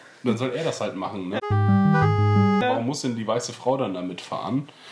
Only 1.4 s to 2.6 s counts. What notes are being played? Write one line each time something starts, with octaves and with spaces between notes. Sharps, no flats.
G#4
G#2 G4
G3
D#3
B4
G#2 G#4
G#2
G3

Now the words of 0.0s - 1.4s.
Dann soll er das halt machen. Ne?